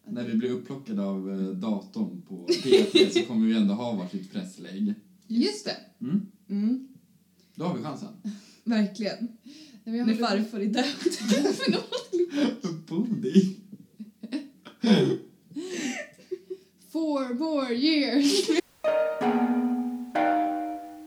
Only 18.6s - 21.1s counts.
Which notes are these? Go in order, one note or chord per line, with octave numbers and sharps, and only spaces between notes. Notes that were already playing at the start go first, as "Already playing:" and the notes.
A#4 D5 D#5
A#3 B3 G#4 F#5 G5
D#4 B4 D5 F5 G5